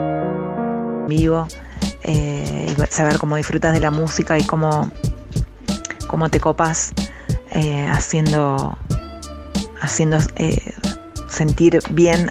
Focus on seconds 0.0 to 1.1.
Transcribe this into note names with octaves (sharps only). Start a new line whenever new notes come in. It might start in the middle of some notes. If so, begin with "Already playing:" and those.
Already playing: D#2 D#3 C#5 D#5 F5
F#3 B4
A#3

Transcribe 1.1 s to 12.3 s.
vivo eh, y saber cómo disfrutas de la música y cómo, cómo te copas eh, haciendo, haciendo eh, sentir bien